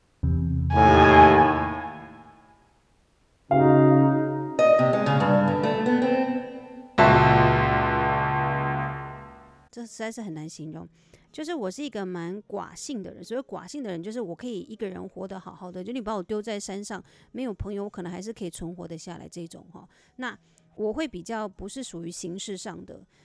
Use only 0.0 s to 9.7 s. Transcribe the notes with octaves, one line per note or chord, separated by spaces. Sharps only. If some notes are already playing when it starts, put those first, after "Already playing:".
E2 C3
D#2 A2 G#5
C#3 D#4 F#4 F5
D#5
C3
G#3
C#3
G2
D3
A3
B3
C4
C#2 A#2 F#4 E5 A5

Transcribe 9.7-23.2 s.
这实在是很难形容。就是我是一个蛮寡性的人，所以寡性的人就是我可以一个人活得好好的。就你把我丢在山上，没有朋友，我可能还是可以存活得下来这种哈。那我会比较不是属于形式上的，